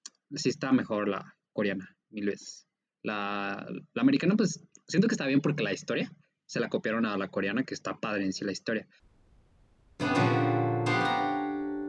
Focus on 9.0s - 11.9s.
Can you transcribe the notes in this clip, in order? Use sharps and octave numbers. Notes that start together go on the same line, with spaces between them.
G2 C3 B3 C#4 D4
A#2 D3 F3 F#3 G4
B3 D4 G4 C5 C#5 F5
G4 A#5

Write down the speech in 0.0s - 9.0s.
sí está mejor la coreana, mil veces. La, americana, pues, siento que está bien porque la historia se la copiaron a la coreana, que está padre en sí la historia.